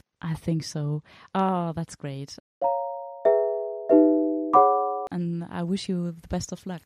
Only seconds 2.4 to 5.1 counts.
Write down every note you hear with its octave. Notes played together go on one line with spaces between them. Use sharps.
C#5 F5 A#5
G#4 B4 E5 G5 A#5
D#4 G4 B4 E5
G#4 C#5 F#5 B5 D6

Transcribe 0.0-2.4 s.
I think so. Oh, that's great.